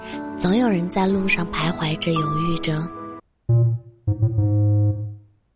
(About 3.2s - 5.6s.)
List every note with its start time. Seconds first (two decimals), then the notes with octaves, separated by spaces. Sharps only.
3.49 A#2
4.07 G#2
4.22 A2
4.38 G#2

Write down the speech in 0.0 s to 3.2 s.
总有人在路上徘徊着、犹豫着，